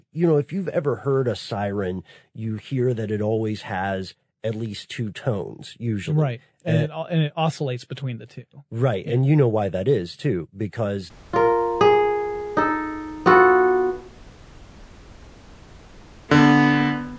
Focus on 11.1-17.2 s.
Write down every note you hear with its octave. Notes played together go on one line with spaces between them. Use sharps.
F4 A#4
G#4
D#4 A4
B3 F4 F#4 A4
D3 B3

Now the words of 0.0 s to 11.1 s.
you know, if you've ever heard a siren, you hear that it always has at least two tones, usually. Right. And, and, it, and it oscillates between the two. Right. Yeah. And you know why that is too, because